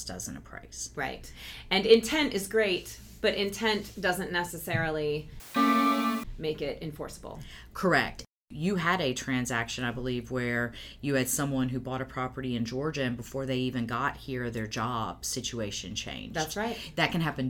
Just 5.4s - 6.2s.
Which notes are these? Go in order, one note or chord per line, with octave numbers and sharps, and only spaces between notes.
A3 A#3 C#4 D6 B6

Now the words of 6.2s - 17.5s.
make it enforceable. Correct. You had a transaction, I believe, where you had someone who bought a property in Georgia and before they even got here, their job situation changed. That's right. That can happen